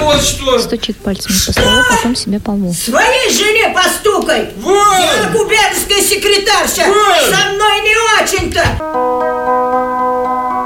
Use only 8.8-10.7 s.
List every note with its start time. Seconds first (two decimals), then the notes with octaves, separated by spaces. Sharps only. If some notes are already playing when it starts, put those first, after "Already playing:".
Already playing: D#4
8.94 B3
9.20 D#4
9.46 B3
9.72 B3
9.99 B3
10.25 B3
10.50 F#4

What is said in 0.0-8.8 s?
вот что. Стучит пальцами по столу, потом себе по лбу. Своей жене постукай. Вот. Я губернская секретарша. Вот. Со мной не очень-то.